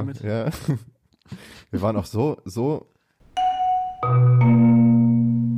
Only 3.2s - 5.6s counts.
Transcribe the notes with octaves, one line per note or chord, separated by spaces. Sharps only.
F#5
B2
A#3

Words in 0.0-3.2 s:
damit. ja. Wir waren auch so, so